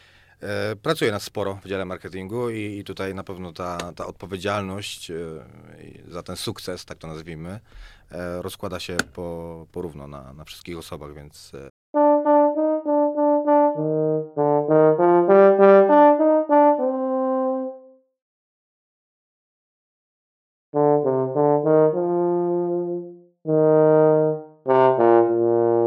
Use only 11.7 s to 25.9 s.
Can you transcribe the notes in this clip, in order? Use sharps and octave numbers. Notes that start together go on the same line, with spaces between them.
D4
D4
D#4
D4
D4
D4
D#3
D3
D#3
F3
G3
G3
D4
D#4
D4
C4
D3
C3
D3
D#3
F3
D#3
C3
A#2
A#2